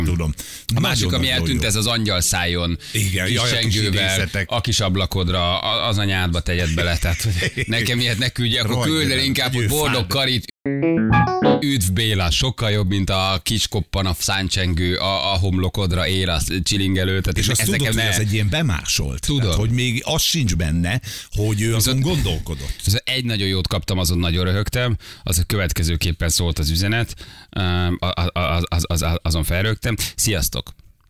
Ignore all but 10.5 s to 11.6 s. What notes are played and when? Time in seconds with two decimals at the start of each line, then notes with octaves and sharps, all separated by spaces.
10.66 C#3
10.83 E3
10.97 A2
11.10 A#1 E2 G#5 D6
11.27 F#4
11.42 A2 D3 G#3 B3 C#4